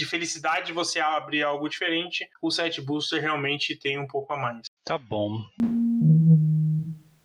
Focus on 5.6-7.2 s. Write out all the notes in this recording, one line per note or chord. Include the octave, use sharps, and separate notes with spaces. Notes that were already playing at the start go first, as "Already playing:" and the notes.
Already playing: A#3
D#3
E3
D#3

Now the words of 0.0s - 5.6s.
felicidade de você abrir algo diferente, o Set Booster realmente tem um pouco a mais. Tá bom.